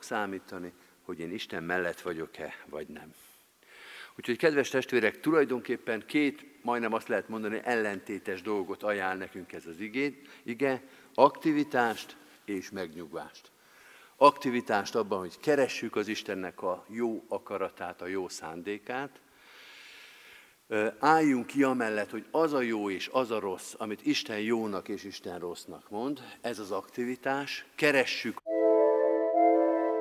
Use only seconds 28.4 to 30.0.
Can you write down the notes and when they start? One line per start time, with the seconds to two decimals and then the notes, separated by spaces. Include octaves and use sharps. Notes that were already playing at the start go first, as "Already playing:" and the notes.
28.47 E4 A4 C5 E5
28.64 E5
28.75 D5
29.03 E5
29.31 E4 A4 C5 F5
29.52 D5
29.73 E5